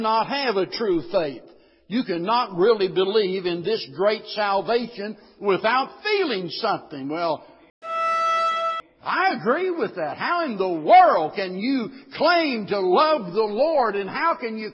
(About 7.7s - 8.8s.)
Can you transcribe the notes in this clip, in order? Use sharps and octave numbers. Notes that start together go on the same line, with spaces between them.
E5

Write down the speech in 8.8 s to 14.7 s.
I agree with that. How in the world can you claim to love the Lord and how can you